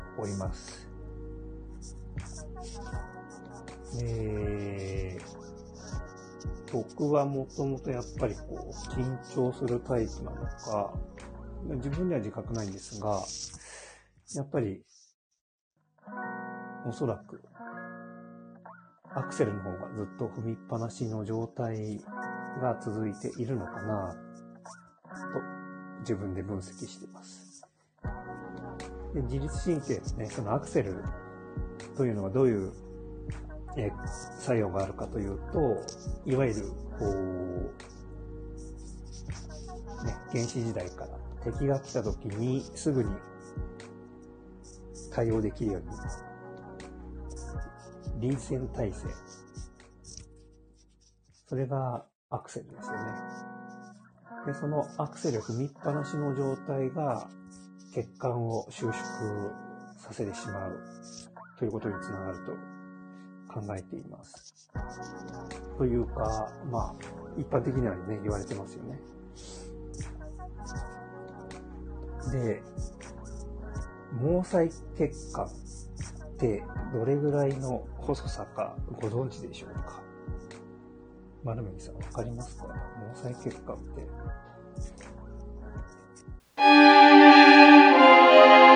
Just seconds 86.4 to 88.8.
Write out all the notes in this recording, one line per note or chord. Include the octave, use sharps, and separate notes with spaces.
D4 G4 G#5
G#5
C4 F4 G#4 F5
D#5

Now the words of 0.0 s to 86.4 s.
おります。えー、僕はもともとやっぱりこう、緊張するタイプなのか、自分では自覚ないんですが、やっぱり、おそらく、アクセルの方がずっと踏みっぱなしの状態が続いているのかな、と自分で分析しています。で自律神経のね、そのアクセルというのはどういうえ作用があるかというと、いわゆる、こう、ね、原始時代から敵が来た時にすぐに対応できるように、臨戦態勢。それがアクセルですよね。で、そのアクセル踏みっぱなしの状態が血管を収縮させてしまうということにつながると考えています。というか、まあ、一般的にはね、言われてますよね。で、毛細血管ってどれぐらいの細さかご存知でしょうか？丸目さんわかりますか？毛細血管って。